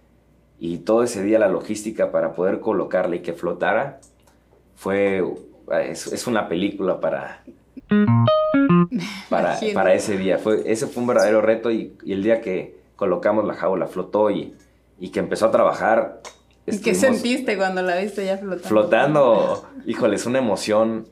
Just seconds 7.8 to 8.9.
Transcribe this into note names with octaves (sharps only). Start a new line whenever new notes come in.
G#3
A#2
D#5
C#4
F3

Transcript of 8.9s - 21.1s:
para, para, ese día. Fue, ese fue un verdadero reto y el día que, colocamos la jaula, flotó y, y que empezó a trabajar. ¿Y qué sentiste cuando la viste ya flotando? Flotando, híjole, es una emoción.